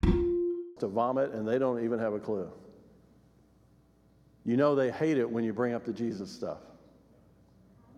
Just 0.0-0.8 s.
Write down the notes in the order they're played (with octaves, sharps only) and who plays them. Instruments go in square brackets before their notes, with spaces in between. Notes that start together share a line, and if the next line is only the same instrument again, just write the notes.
[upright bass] F4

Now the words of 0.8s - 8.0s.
to vomit, and they don't even have a clue. You know they hate it when you bring up the Jesus stuff.